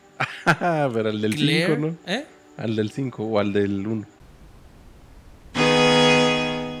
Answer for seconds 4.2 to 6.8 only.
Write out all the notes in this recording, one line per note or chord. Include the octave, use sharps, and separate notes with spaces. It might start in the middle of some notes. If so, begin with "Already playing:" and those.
D#3 B3 G#4